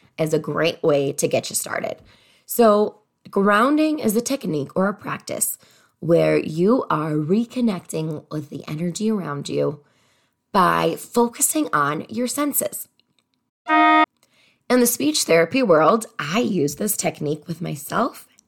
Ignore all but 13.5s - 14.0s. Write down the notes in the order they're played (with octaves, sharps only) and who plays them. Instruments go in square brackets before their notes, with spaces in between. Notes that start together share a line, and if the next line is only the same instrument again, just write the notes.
[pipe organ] D#4 [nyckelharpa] F5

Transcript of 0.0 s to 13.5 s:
as a great way to get you started. So, grounding is a technique or a practice where you are reconnecting with the energy around you by focusing on your senses.